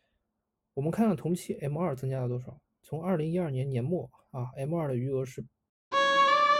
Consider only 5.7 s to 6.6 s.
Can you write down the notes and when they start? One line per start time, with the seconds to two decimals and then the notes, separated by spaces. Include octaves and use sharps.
5.94 C#5
6.28 D5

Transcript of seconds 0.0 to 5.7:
我们看看同期 M 二增加了多少？从二零一二年年末啊，M 二的余额是